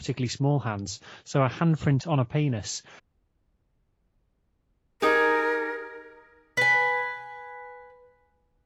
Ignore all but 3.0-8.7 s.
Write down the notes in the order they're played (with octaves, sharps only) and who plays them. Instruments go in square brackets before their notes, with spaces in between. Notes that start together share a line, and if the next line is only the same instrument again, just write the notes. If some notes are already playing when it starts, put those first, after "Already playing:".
[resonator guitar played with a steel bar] D#4 G4 G#4 [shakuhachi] A#4
[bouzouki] B4 G#5